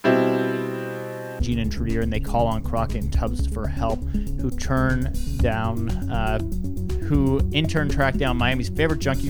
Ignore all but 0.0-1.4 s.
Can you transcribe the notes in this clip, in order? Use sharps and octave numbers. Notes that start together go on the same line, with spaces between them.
B2 G3 C4 E4